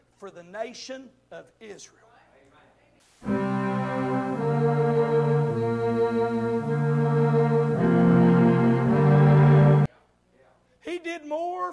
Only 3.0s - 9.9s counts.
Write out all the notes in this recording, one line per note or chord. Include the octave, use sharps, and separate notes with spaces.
C3 G3 C4
D3 A#3
A#2 A#3
D3 A#3
C3 F3 A#3
D3 G3 A#3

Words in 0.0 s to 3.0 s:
for the nation of Israel.